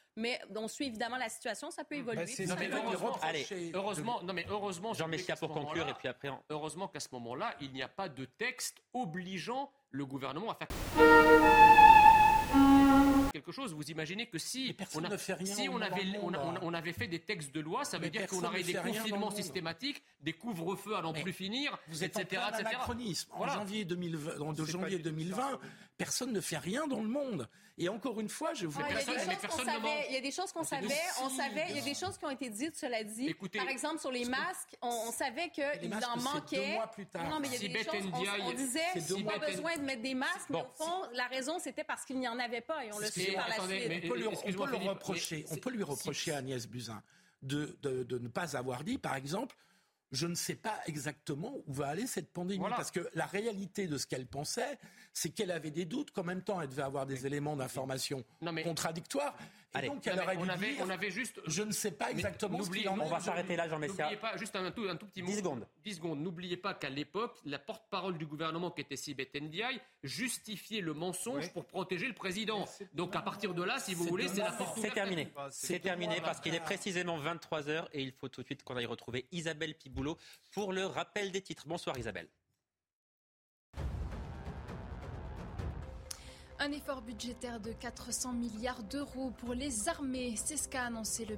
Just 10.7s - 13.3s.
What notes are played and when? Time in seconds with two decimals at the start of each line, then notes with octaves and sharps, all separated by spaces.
10.93 D#4 A#4
11.44 A5
12.51 C#4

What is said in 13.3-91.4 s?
quelque chose. Vous imaginez que si, on, a, si on, avait, on, avait fait des textes de loi, ça veut dire qu'on aurait des confinements systématiques, des couvre-feux à n'en plus finir, vous êtes etc. En anachronisme. En janvier 2020, de janvier 2020, personne ne fait rien dans le monde. Et encore une fois, je vous ah, il, y il y a des choses qu'on savait, on savait, il y a des choses qui ont été dites, cela dit. Par exemple, sur les masques, on, savait qu'il en manquait. Deux mois plus tard. Non, mais il y a des choses, on, disait, qu'il n'y a pas besoin de mettre des masques, mais au fond, la raison, c'était parce qu'il n'y en avait pas et on le sait par la suite. On peut lui, reprocher, on peut lui reprocher à Agnès Buzyn de, de, de ne pas avoir dit, par exemple, je ne sais pas exactement où va aller cette pandémie. Parce que la réalité de ce qu'elle pensait, c'est qu'elle avait des doutes, qu'en même temps, elle devait avoir des éléments d'information contradictoires. Et donc, elle aurait dû avait, dire, on avait juste... je ne sais pas exactement ce qu'il en est. On va s'arrêter là, Jean Messia. N'oubliez pas, juste un tout, un tout petit mot. 10 secondes. 10 secondes. N'oubliez pas qu'à l'époque, la porte-parole du gouvernement, qui était Sibeth Ndiaye, justifiait le mensonge pour protéger le président. Donc, à partir de là, si vous voulez, c'est la porte C'est terminé. C'est terminé parce qu'il est précisément 23 h et il faut tout de suite qu'on aille retrouver Isabelle Piboulot pour le rappel des titres. Bonsoir Isabelle. Un effort budgétaire de 400 milliards d'euros pour les armées, c'est ce qu'a annoncé le